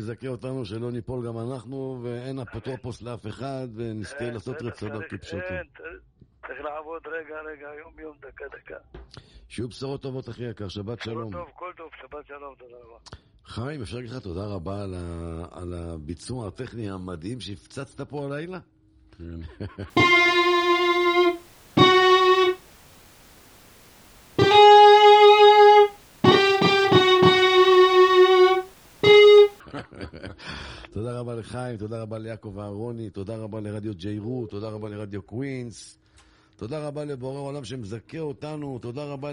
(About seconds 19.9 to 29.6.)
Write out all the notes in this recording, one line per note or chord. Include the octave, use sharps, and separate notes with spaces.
F4
F#4
G4
G#4
F#4
G4
G4
F#4
F#4
G#4